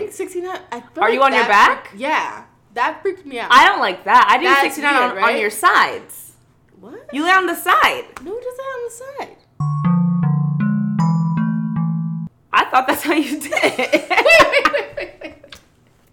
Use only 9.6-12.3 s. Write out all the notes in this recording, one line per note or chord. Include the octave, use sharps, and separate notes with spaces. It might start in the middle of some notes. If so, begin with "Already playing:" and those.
Already playing: D3 C#6
F3
D3
G#3
E3 B5
A3
E3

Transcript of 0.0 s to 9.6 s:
think 69. I Are like you on your back? yeah. That freaked me out. I don't like that. I do That's 69 weird, on, on your sides. what? You lay on the side. No, just on the side.